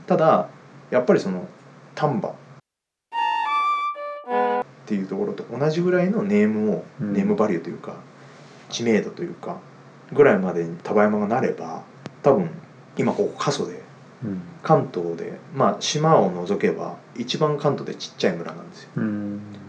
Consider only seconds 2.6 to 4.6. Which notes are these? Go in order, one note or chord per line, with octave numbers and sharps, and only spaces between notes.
A5 A#5
D6
D5
G#3 B3